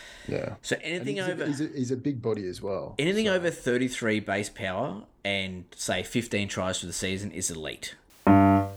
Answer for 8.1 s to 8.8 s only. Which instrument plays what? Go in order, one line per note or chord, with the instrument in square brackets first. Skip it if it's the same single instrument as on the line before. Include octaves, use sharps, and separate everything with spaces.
[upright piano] G2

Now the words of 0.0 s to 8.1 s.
Yeah. So anything he's, over a, he's, a, he's a big body as well. anything over 33 base power and say 15 tries for the season is elite.